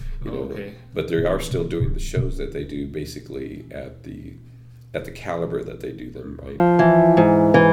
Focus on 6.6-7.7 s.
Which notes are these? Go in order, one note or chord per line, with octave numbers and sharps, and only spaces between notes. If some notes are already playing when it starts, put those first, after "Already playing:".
Already playing: F3
E3
G#2
E3